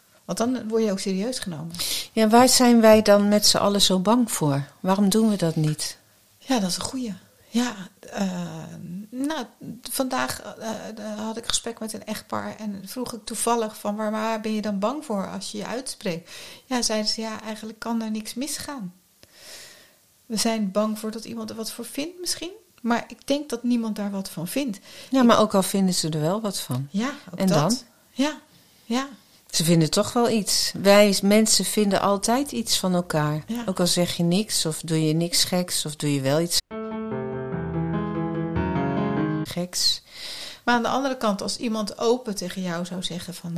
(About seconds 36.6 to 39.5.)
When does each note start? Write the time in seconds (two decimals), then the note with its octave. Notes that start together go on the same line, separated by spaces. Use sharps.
36.71 A3
36.91 A3
37.11 C3
37.33 C3
37.52 E2
37.74 E3
37.93 G#3
38.15 E3
38.35 E3
38.56 F#2
38.75 C#3
38.97 G#3
39.17 D#3